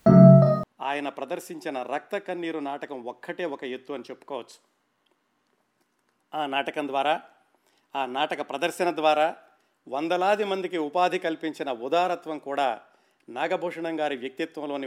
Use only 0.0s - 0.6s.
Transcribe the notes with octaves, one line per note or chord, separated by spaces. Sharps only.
C#3 F#3 A3 E5
D#5